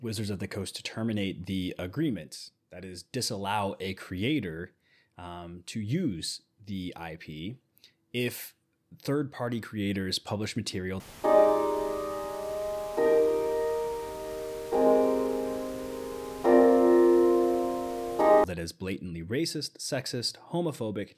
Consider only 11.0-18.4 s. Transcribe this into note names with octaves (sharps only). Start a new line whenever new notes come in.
G#3 D#4 G4 D5
D#4 G4 A#4
G#3 C4 G4 A#4
C4 F4 A#4 D5
G#3 D#4 G4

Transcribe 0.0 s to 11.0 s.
Wizards of the Coast to terminate the agreement, that is, disallow a creator um, to use the IP if third party creators publish material